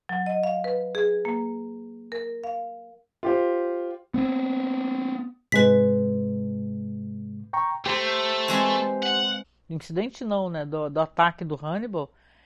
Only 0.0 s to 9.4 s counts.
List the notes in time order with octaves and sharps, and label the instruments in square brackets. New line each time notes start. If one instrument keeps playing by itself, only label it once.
[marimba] F#3
D#5
F5
B4
G#4
A#3
A#4
F5
[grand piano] F4 G4 C5
[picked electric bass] B3 C4
[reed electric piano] G#2 C3 G#3 [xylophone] B4 B6
[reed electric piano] G5 A#5 C#6
[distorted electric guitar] A3 [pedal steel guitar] G4 C5 A#5
[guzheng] E3 G#3 C4
[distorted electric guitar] F#5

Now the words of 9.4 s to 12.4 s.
incidente não, né? Do, do ataque do Hannibal.